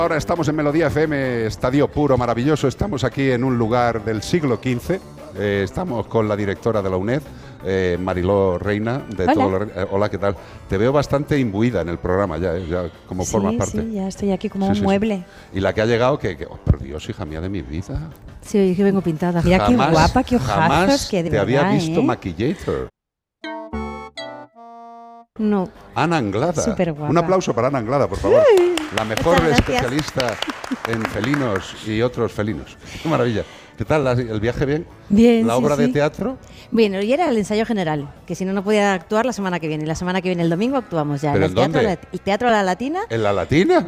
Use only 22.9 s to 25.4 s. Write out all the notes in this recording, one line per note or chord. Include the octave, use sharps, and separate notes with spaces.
A3 D#4
D2 C4 A4 C#6
B2 C4 D4 E5
A#3